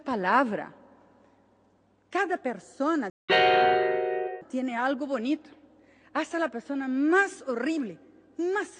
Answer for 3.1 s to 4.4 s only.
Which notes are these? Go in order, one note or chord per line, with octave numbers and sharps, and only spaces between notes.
F#4 G4 A#4 C5 D#5 F#5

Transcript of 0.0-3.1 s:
palabra. Cada persona